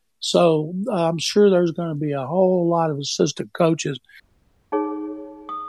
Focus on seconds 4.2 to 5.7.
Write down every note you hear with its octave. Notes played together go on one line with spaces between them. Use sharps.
D#4 G#4 C#5
D#6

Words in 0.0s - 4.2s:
So I'm sure there's going to be a whole lot of assistant coaches